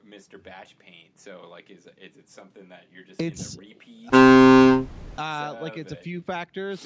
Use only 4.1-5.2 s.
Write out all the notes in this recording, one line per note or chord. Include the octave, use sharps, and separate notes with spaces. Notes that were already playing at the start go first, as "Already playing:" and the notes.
C3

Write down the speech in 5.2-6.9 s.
Uh, of like it's a few factors.